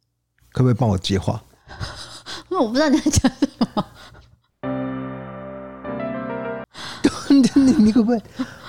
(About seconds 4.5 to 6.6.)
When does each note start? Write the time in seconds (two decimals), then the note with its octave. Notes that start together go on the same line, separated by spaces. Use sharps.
4.63 C2 C3 G3 C4 D5
5.84 D2 C3 G3 A#3 D5
6.00 E5
6.14 C5
6.30 A#4
6.45 A#4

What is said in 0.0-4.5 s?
可不可以帮我接话？那我不知道你在讲什么。